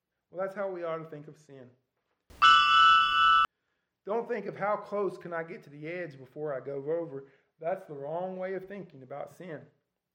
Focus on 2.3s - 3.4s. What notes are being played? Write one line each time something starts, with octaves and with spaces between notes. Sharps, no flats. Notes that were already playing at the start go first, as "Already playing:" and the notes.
D6 E6 F#6 F#7